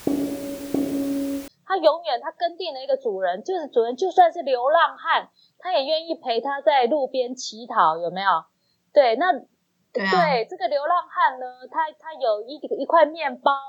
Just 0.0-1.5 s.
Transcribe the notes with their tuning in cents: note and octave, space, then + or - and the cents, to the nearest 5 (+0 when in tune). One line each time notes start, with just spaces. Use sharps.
C#4 +25
C#4 +5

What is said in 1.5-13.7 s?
它永远它跟定了一个主人，就是主人就算是流浪汉，他也愿意陪他在路边乞讨，有没有？对，那对这个流浪汉呢，他他有一一块面包，